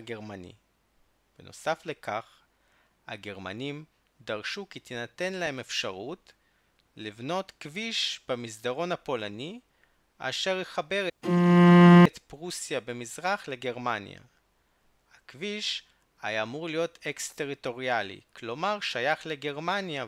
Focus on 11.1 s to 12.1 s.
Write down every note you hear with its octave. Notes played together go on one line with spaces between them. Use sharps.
F3